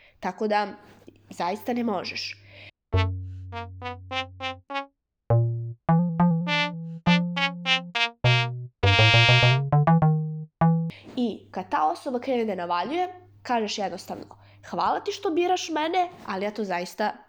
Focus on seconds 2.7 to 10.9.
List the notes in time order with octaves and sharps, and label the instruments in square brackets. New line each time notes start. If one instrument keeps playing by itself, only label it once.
[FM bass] F#2 [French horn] A3
[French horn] A#3
B3
C4
C4
C#4
[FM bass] A#2
E3
F3
E3
F3
E3
F3
[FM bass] E3 [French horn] D4
[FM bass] F3
E3
[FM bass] F3 [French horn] D4
[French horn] C#4
C4
A#3
[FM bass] B2 [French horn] A#3
[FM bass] G2 [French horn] A#3
[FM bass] A2
A#2
B2
B2
C3
C#3
D3
E3
D#3
E3